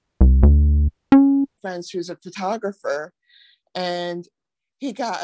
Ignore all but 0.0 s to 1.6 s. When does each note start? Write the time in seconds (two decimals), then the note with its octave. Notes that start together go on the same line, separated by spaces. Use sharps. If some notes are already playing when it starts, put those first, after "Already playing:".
0.21 C2
0.43 D2
1.12 C#4